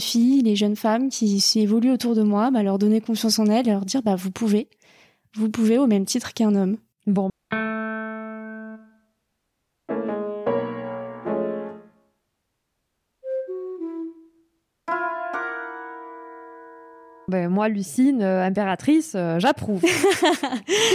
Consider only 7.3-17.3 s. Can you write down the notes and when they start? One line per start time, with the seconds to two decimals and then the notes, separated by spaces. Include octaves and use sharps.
7.52 A3
9.89 A3 A#3 C#4 E4
10.08 G#3
10.46 B1 A#3 A#4 C#5 B5
11.25 F3 G#3 A3 C#4
13.24 C5
13.47 F#4
13.79 E4
14.88 E4 F4
15.33 A#4 F#5 D6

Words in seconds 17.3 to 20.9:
ben moi, Lucine, euh, impératrice, euh, j'approuve.